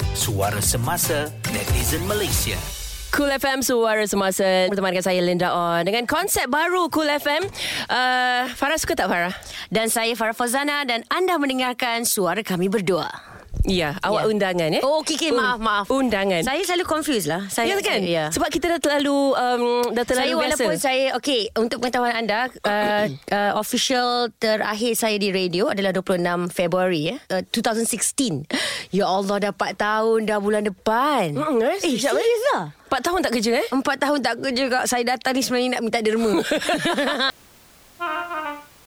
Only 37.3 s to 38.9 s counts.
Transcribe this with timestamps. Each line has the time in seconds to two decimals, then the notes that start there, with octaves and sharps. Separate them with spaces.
38.01 F4
38.08 D#4
38.16 F4
38.29 F4
38.34 D#4
38.45 D4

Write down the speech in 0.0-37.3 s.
suara semasa netizen Malaysia. Cool FM Suara Semasa Bersama dengan saya Linda On Dengan konsep baru Cool FM uh, Farah suka tak Farah? Dan saya Farah Fazana dan anda mendengarkan suara kami berdua. Ya, awak ya. undangan eh. Oh, kiki maaf, maaf. Undangan. Saya selalu confused lah. Saya, ya kan? Saya, ya. Sebab kita dah terlalu, um, dah terlalu saya, biasa. Saya walaupun saya, okay, untuk pengetahuan anda, uh, uh, official terakhir saya di radio adalah 26 Februari eh, uh, 2016. Ya Allah, dapat tahun dah bulan depan. Hmm, eh, siap lagi lah. 4 tahun tak kerja eh? 4 tahun tak kerja kak. Saya datang ni sebenarnya nak minta derma.